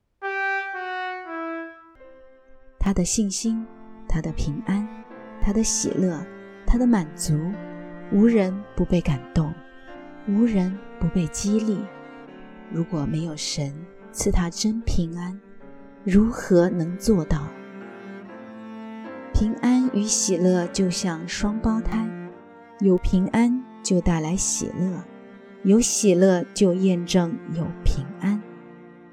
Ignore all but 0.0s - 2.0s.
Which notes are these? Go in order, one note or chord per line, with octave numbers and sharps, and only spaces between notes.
G4
F#4
E4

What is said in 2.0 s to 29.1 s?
他的信心、他的平安、他的喜乐、他的满足，无人不被感动，无人不被激励。如果没有神赐他真平安，如何能做到？平安与喜乐就像双胞胎，有平安就带来喜乐，有喜乐就验证有平安。